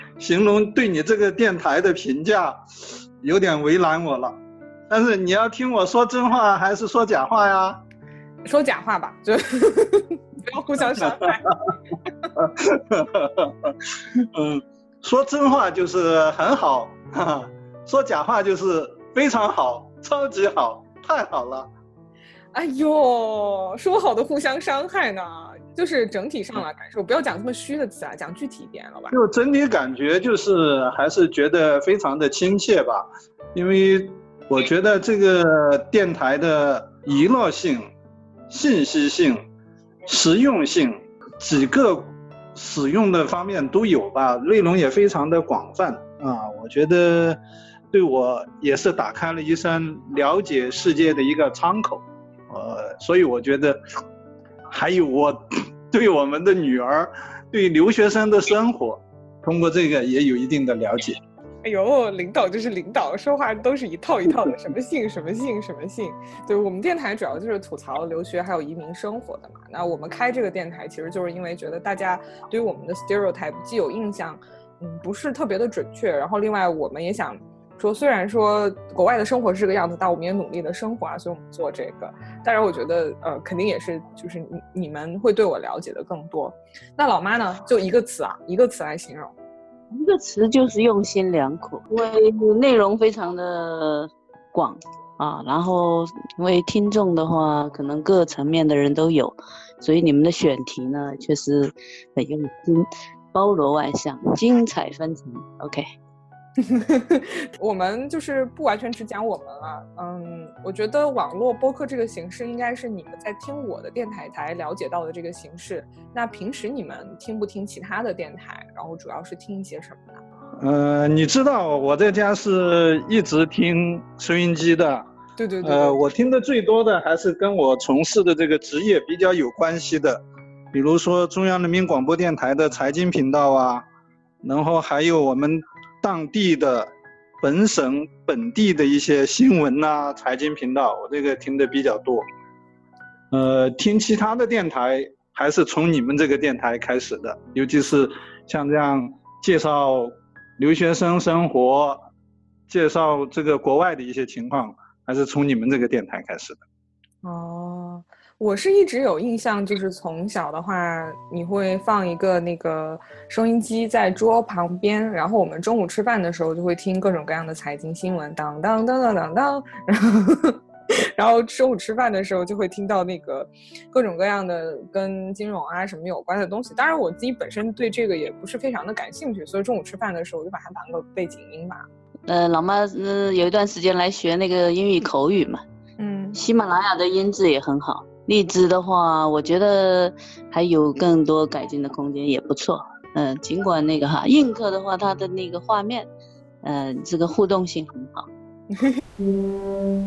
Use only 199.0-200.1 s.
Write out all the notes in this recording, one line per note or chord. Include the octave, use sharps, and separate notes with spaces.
G3